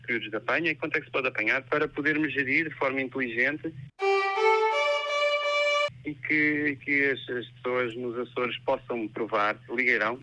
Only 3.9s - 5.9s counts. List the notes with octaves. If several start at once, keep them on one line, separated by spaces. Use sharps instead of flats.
G4
A4
D5
D5
D5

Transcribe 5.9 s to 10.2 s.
e que, que as, as, pessoas nos Açores possam provar ligueirão.